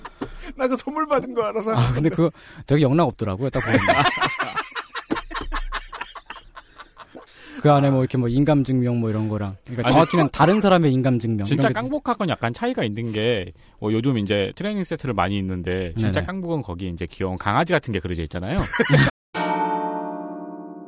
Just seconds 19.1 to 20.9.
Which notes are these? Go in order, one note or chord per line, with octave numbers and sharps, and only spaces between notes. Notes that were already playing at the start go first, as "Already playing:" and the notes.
F3 F#3 A3 D4 D#4 F#4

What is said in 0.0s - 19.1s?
나 그 선물 받은 거 알아서. 아, 근데 그거 되게 영락 없더라고요, 딱 보면. 그 안에 뭐 이렇게 뭐 인감 증명 뭐 이런 거랑. 그러니까 정확히는 다른 사람의 인감 증명. 진짜 이런 게 깡복하고는 약간 차이가 있는 게, 어, 요즘 이제 트레이닝 세트를 많이 입는데, 진짜 네네. 깡복은 거기 이제 귀여운 강아지 같은 게 그려져 있잖아요.